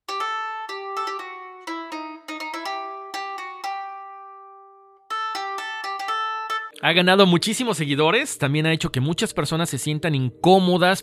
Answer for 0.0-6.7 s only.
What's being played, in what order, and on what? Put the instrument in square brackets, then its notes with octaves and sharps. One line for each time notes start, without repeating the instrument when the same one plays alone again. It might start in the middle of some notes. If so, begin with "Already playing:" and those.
[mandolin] G4
A4
G4
A4
G4
F#4
E4
D#4
D#4
D#4
E4
G4
G4
F#4
G4
A4
G4
A4
G4
G4
A4
A4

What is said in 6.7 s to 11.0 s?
Ha ganado muchísimos seguidores, también ha hecho que muchas personas se sientan incómodas.